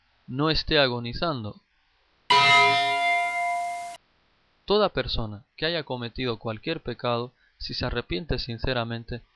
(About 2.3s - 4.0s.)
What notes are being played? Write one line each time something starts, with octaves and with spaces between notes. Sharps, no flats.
F5 B5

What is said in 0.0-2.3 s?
no esté agonizando.